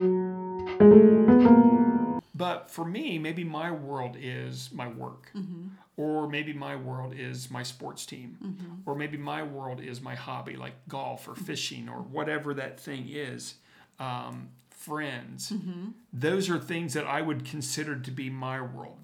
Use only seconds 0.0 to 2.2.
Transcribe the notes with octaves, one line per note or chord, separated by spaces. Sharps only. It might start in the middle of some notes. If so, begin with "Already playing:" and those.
Already playing: F#3
G#3
A3
B3
A#3